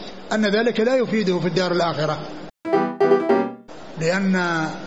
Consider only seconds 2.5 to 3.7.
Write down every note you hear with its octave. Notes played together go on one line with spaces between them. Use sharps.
E4
E3 G3 B3 G4
E3 G3 B3 G4
G4
E4
B2 G3 A#3 C#4 G4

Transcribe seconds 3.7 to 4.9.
لأن